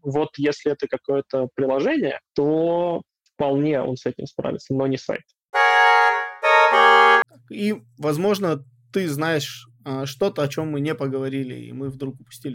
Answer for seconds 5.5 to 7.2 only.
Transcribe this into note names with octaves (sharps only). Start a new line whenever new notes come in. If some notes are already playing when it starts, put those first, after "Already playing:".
G#4 A#4 C#5 F#5
A4 A#4 C#5 D#5
A#3 G4 G#4 C#5